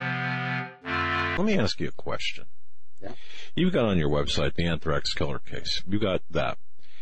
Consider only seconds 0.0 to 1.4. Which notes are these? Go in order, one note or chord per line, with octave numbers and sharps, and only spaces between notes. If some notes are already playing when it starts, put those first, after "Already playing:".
Already playing: C3 F3 B3
F2 D3 A3 C4 F4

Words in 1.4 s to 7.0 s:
Let me ask you a question. Yeah. You've got on your website the anthrax killer case. You got that.